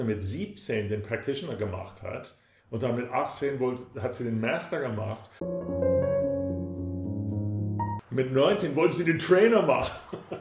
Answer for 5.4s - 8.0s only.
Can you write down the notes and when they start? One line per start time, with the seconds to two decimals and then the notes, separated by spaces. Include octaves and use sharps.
5.41 F3 C#5
5.61 C#5
5.68 F#2
5.82 C5
5.96 C#3
6.02 C#5
6.23 F#2
6.50 F3
6.78 F#2
7.05 G#2
7.31 G#2
7.59 F3
7.79 A#5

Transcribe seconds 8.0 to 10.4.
Und mit 19 wollte sie den Trainer machen.